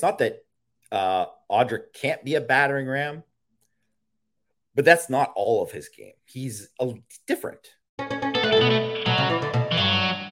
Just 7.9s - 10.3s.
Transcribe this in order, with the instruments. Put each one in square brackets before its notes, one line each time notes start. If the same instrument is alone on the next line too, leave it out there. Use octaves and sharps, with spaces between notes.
[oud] C#4
C#4
C#4
[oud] B3 [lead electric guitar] A4
[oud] A3 [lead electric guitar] B4
[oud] G3 [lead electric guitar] A4
[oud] A2
[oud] B2 [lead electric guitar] B3
[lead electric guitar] A3
[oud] B2 [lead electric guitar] F#3
[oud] C#3
E3
D3
B2
[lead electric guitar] E3
[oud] G2 [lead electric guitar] F#3